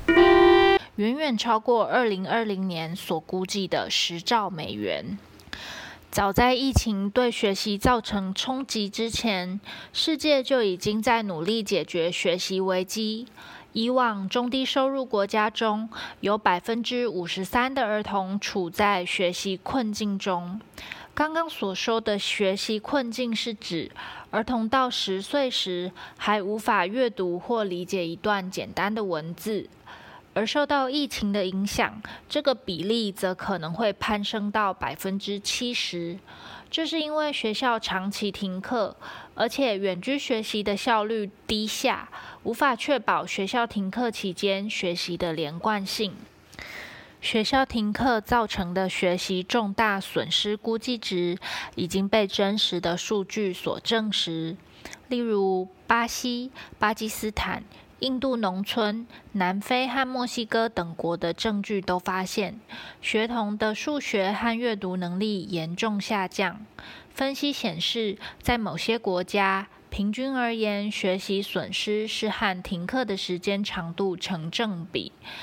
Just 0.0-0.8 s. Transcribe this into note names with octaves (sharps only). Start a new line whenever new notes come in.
E4
F4 G4